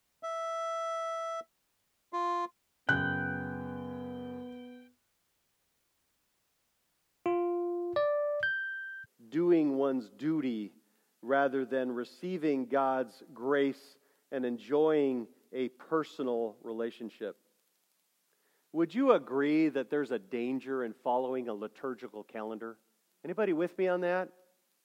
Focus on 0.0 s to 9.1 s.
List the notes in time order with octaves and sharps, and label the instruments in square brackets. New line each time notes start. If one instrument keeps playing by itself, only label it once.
[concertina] E5
F4
[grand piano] F#2 C#3 [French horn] B3 [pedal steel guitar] G5 [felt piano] F#6
[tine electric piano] F4
D5
G6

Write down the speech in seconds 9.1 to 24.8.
doing one's duty rather than receiving God's grace and enjoying a personal relationship. Would you agree that there's a danger in following a liturgical calendar? Anybody with me on that?